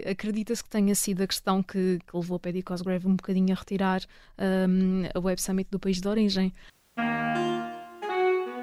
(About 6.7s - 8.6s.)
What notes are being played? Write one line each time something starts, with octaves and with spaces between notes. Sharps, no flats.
D#2 D#3 A#3
F4
G#4
F#4
B3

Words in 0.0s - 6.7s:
Acredita-se que tenha sido a questão que, que levou a Paddy Cosgrave um bocadinho a retirar um, a Web Summit do país de origem.